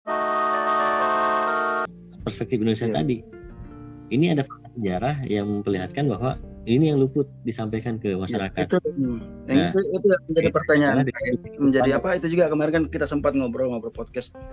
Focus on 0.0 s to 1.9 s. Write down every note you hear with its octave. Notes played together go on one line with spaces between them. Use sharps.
A3 D#4 F#4 D#5
D5
D#5
D5
C5
A#4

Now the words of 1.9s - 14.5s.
perspektif Indonesia Iya. tadi. Ini ada fakta sejarah yang memperlihatkan bahwa ini yang luput disampaikan ke masyarakat. Itu, hmm. yang Nah, itu, itu yang menjadi Itu pertanyaan menjadi apa itu juga kemarin kan kita sempat ngobrol-ngobrol podcast